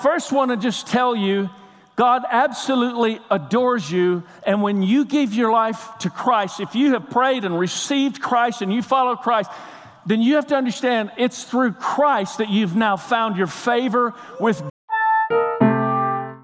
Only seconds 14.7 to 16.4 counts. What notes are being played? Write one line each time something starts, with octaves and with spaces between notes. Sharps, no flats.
A4 A5
A4 A#4 D#5 F5
C3 A3 G4